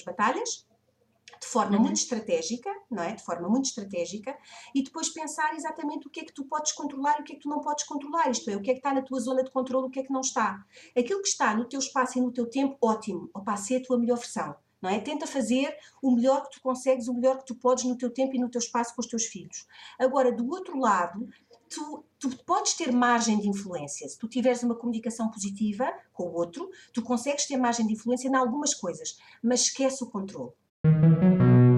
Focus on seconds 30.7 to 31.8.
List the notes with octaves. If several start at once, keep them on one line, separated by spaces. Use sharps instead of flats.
D#3
E3
F#3
B2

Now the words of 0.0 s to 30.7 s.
batalhas, de forma uhum. muito estratégica, não é? De forma muito estratégica, e depois pensar exatamente o que é que tu podes controlar e o que é que tu não podes controlar, isto é, o que é que está na tua zona de controle, o que é que não está. Aquilo que está no teu espaço e no teu tempo, ótimo, opa, ser a tua melhor versão. Não é? Tenta fazer o melhor que tu consegues, o melhor que tu podes no teu tempo e no teu espaço com os teus filhos. Agora, do outro lado, tu, tu podes ter margem de influência. Se tu tiveres uma comunicação positiva com o outro, tu consegues ter margem de influência em algumas coisas, mas esquece o controle.